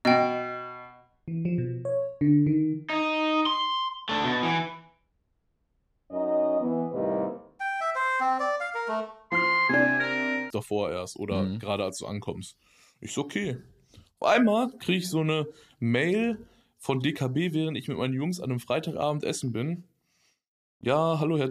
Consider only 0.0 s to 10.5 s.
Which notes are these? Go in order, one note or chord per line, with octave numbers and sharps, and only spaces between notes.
B2 D#5 G5
E3
F3
B2
C#5
D3
D#3
D#4
C6
A3 D4
B2
E3
F#2 C#4 D#4 D#5
E3 B3
D#2 A2 C3 G3 B4 D#5
G5
E5
C5
C4
D5
F5
A#4
A3
F3 C6 F6
C3 D4 G#5
A#4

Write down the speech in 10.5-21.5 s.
davor erst oder Mhm. gerade als du ankommst. Ich so, okay. Auf einmal kriege ich so eine Mail von DKB, während ich mit meinen Jungs an einem Freitagabend essen bin. Ja, hallo Herr